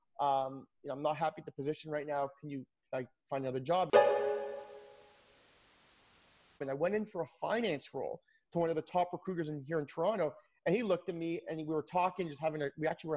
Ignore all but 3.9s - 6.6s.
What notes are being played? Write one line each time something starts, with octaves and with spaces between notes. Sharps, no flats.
G#4 B4 C#5 D5 G#5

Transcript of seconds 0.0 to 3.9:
um, you know, I'm not happy at the position right now. Can you I find another job?